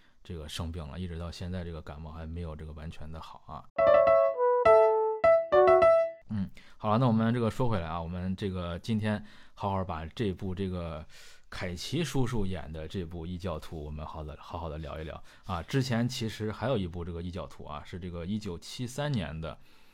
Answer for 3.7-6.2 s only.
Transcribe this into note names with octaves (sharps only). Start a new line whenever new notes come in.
C#5 E5
D5
E5
E5
B4
A4 E5
E5
F#4 D5
E5
E5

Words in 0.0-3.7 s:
这个生病了，一直到现在这个感冒还没有这个完全的好啊。